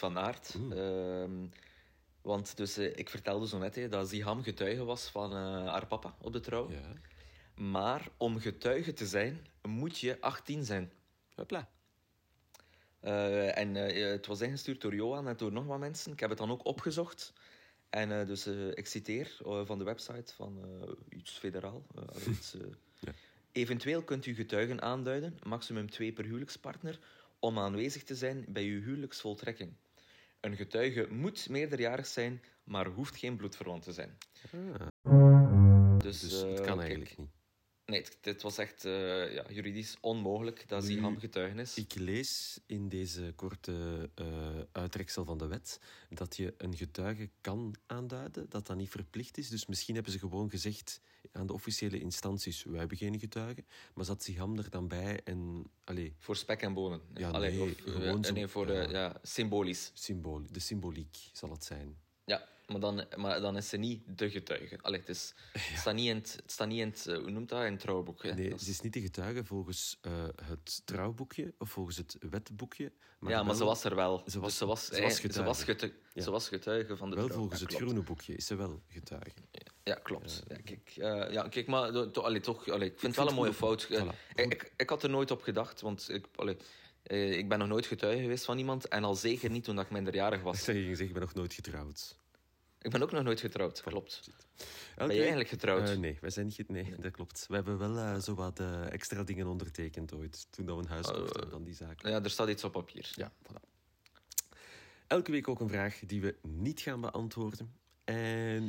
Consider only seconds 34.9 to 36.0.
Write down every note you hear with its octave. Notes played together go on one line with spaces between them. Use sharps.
C#3
G2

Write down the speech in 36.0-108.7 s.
dus, dus het kan eigenlijk kijk, niet. Nee, het, het was echt uh, ja, juridisch onmogelijk dat Ziham getuigenis. Ik lees in deze korte uh, uittreksel van de wet dat je een getuige kan aanduiden, dat dat niet verplicht is. Dus misschien hebben ze gewoon gezegd aan de officiële instanties, wij hebben geen getuigen, maar zat Ziham er dan bij en... Allee, voor spek en bonen. Ja, allee, nee, of, gewoon zo, nee, voor ja. ja, symbolisch. Symbool, de symboliek zal het zijn. Ja, maar dan, maar dan is ze niet de getuige. Allee, het, is, ja. het staat niet in het, het, staat niet in het hoe noemt dat, in het trouwboek. Hè? Nee, ze is niet de getuige volgens uh, het trouwboekje of volgens het wetboekje. Maar ja, maar wel, ze was er wel. Ze was, dus ze was, ze was getuige. Ze was, getuige, ja. ze was getuige van de wel trouw. volgens ja, het groene boekje is ze wel getuige. Ja, klopt. Ja, kijk, uh, ja, kijk maar to, allee, toch, allee, ik vind het wel een mooie fout. Voilà. Ik, ik, ik, had er nooit op gedacht, want ik, allee, ik ben nog nooit getuige geweest van iemand. En al zeker niet toen ik minderjarig was. Ik zeg, ik ben nog nooit getrouwd. Ik ben ook nog nooit getrouwd, klopt. Ben week- eigenlijk getrouwd? Eh, nee, wij zijn niet... Nee, dat klopt. We hebben wel eh, zo wat eh, extra dingen ondertekend ooit. Toen dat we een huis Oh, kochten, dan die zaken. Ja, er staat iets op papier. Ja, voilà. Elke week ook een vraag die we niet gaan beantwoorden. En